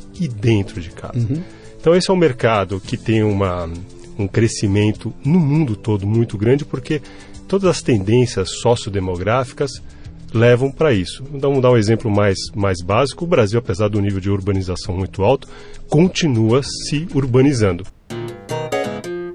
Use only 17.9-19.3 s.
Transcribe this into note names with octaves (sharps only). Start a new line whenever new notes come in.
D2 A#2 D3 D#3
G2
B2 D#3 A#4
C#4 G#4 B4 C#5 D#5 F#5
G#2 C#3 G#3 B3 E4 F5
F3